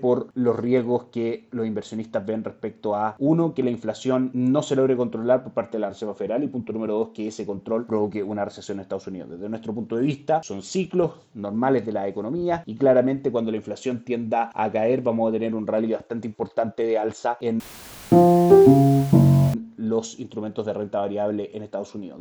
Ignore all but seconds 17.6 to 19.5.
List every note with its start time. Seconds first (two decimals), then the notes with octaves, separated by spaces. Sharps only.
18.12 F3
18.50 G4
18.66 C#3
19.12 F#1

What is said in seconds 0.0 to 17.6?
por los riesgos que los inversionistas ven respecto a, uno, que la inflación no se logre controlar por parte de la Reserva Federal y punto número dos, que ese control provoque una recesión en Estados Unidos. Desde nuestro punto de vista, son ciclos normales de la economía y claramente cuando la inflación tienda a caer vamos a tener un rally bastante importante de alza